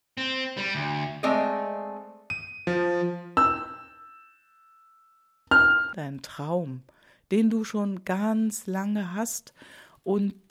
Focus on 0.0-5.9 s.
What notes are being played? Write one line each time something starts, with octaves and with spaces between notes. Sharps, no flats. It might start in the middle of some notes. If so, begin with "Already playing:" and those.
C4
G3
D2
G#3 A3 C4 D5 D#5
D#7
F3
E6
F6